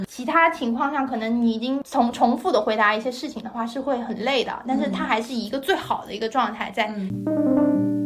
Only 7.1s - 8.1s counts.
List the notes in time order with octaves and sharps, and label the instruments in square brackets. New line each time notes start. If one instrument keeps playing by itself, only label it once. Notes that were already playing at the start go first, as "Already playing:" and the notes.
Already playing: [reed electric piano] A#2 G3 D4
D#4
D4
C4
D4
A#2 G3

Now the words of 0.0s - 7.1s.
其他情况下，可能你已经重重复的回答一些事情的话，是会很累的。但是他还是以一个最好的一个状态在